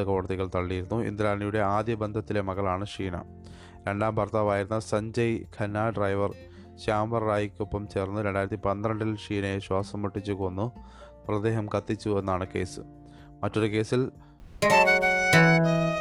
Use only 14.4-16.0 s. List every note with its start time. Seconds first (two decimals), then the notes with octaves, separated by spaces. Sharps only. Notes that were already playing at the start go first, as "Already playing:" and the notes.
14.62 G#3
14.70 F#3 A5
14.86 F#5
15.01 F#5
15.33 E3
15.64 D#5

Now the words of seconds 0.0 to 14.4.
കോടതികൾ തള്ളിയിരുന്നു. ഇന്ദ്രാണിയുടെ ആദ്യ ബന്ധത്തിലെ മകളാണ് ഷീന. രണ്ടാം ഭർത്താവായിരുന്ന സഞ്ജയ് ഖന്ന ഡ്രൈവർ ശ്യാംബർ റായിക്കൊപ്പം ചേർന്ന് രണ്ടായിരത്തി പന്ത്രണ്ടിൽ ഷീനയെ ശ്വാസം മുട്ടിച്ചു കൊന്നു. മൃതദേഹം കത്തിച്ചു എന്നാണ് കേസ്. മറ്റൊരു കേസിൽ